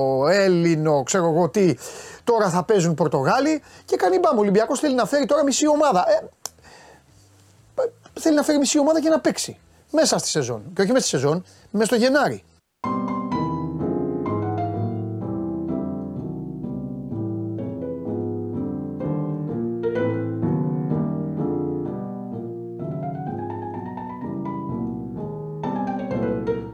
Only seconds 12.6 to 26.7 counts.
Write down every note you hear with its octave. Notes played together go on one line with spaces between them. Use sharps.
B2 G3 C4 C6
C6
E2 C3 D#3 B5
F#2 D3 F3 G#3 C4
G#2 E3 G#3 C6
F#5
F5
A2 F#3 A#3
E2 C3 E3 G3 C4
F2 D3 G3 C4 E5
C2 C3 D#3 F#3
C#2 B2 G3 C4
A2 E3 G3
F2 C3 E3 G#3 C#5
B4
G#2 F3 G#3 B3
F2 D3 G3 C4
D#2 D3 G3 C5
A#2 F3 A#3
A#4
A2 E3 A3 C4 B4
D#2 C#3 F#3 B3
F#2 D#3 G3 A#3
F2 D3 F3 G#3
B2 G3 B3
A#2 F3 A#3
D#2 C#3 F#3 E5
E5
F5
F#5
G#2 F3 G#3 C4 G5
G#5
A5
G#5
B2 F#3 B3 A5
A#5
A5
B5
F#2 C#3 E3 G3 A#5
B5
C2 A#2 F#3 B3
D#2 D#3 G#3
B2 G3 C4 A5
G#5
G5
C#5
C2 A#2 F#3 A3 C5
B4
A#4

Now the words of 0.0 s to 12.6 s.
Έλληνο, ξέρω εγώ τι, τώρα θα παίζουν Πορτογάλοι και κάνει μπαμ. Ο Ολυμπιακός θέλει να φέρει τώρα μισή ομάδα. Ε, θέλει να φέρει μισή ομάδα και να παίξει. Μέσα στη σεζόν. Και όχι μέσα στη σεζόν, μέσα στο Γενάρη